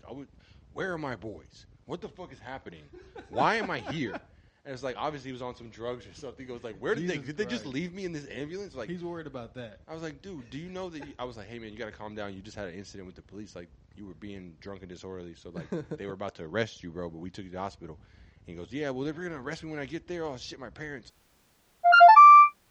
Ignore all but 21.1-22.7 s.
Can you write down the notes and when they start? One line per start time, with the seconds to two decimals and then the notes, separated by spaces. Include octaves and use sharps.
21.85 F5
21.93 F6
22.00 F5
22.08 A5
22.16 D6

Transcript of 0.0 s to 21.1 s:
I would, where are my boys? What the fuck is happening? Why am I here?" And it's like obviously he was on some drugs or something. He goes like, "Where did they? Jesus Did they just Christ. leave me in this ambulance?" Like, He's worried about that. I was like, dude, do you know that? You, I was like, hey man, you got to calm down. You just had an incident with the police. Like, you were being drunk and disorderly. So like, they were about to arrest you, bro. But we took you to the hospital. And he goes, yeah, well, they're gonna arrest me when I get there. Oh shit, my parents.